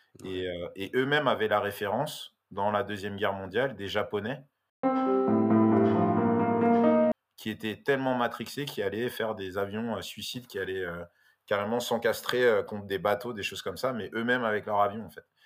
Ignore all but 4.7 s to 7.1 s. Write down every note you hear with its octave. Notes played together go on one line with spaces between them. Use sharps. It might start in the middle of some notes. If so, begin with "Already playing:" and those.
C4
G3
A2
A2
G2
F3
A#3
A#3
A#3
D#4